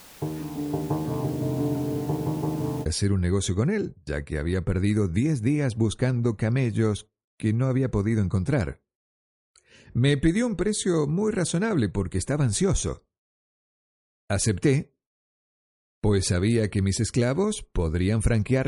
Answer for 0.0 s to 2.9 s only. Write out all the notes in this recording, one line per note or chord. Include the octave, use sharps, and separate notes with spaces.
D#2
D3
D3
D#2
D#2
F1
D#2
F1
D3
D3
F1
D#2
D#2
D#2
F1